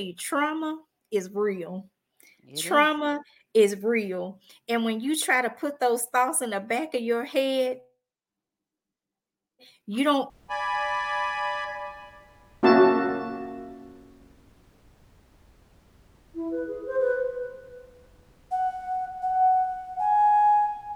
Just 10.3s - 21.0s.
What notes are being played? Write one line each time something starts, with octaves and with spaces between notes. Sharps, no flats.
D5 G#5 B5
A#3 C#4 F#4 E5 A5
E4
B4
G#4
C5
B4
F#5
F#5
G#5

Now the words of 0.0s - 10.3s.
you, trauma is real. It trauma is. is real. And when you try to put those thoughts in the back of your head, you don't